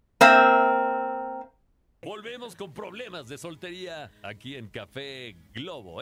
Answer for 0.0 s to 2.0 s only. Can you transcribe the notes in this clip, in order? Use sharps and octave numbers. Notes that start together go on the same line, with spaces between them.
A#3 C4 E5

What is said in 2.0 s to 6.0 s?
Volvemos con problemas de soltería aquí en Café Globo.